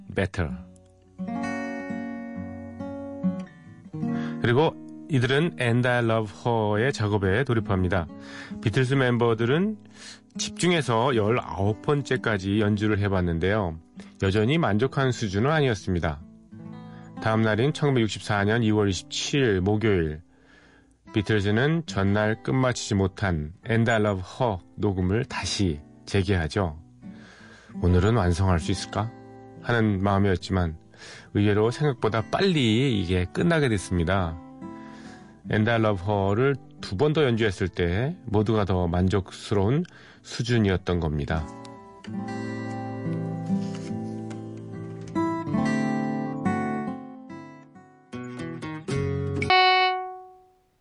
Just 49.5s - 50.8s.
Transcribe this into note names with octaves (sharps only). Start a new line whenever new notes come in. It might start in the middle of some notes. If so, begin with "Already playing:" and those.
Already playing: F#4